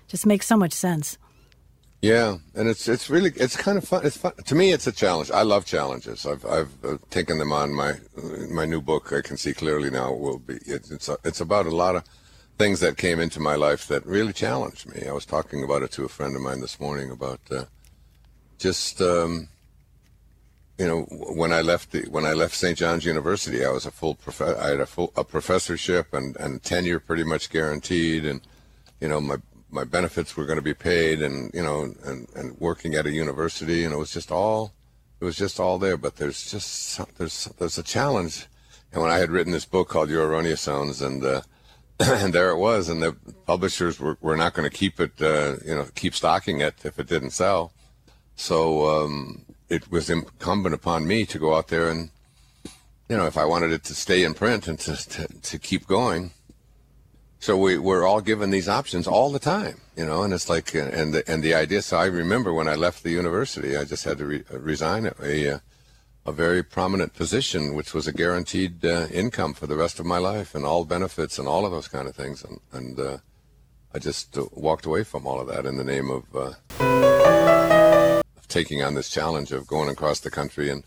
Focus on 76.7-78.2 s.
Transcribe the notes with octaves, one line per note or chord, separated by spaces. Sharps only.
C3 B4
C#5
C#5
E3 D5
E5
E3 D#5
D5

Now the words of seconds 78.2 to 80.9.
of taking on this challenge of going across the country and